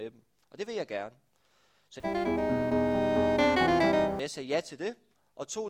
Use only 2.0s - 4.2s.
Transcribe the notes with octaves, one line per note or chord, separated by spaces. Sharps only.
G3 E4
F4
E2 E4
D#4
B2
E2 D#4
G3
E2
C4 D4
E3 F#4
F4
G3 E4
D#4